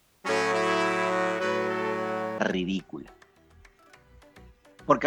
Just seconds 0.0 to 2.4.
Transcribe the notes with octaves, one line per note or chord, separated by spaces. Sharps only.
A2 F#3 C#4
E4
F#4
A2 F#3 B4
A4
F#4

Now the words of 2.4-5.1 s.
ridícula. Porque